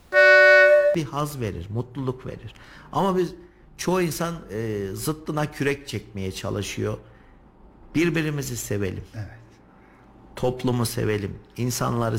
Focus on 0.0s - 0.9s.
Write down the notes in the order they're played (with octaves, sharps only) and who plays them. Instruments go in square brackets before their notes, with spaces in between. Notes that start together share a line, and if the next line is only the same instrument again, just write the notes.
[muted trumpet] F#4 [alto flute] D5